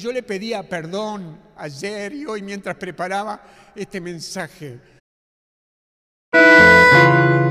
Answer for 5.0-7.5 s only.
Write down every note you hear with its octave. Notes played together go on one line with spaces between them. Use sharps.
D#4 E4 B4
F2 A3
C#3 E3 F4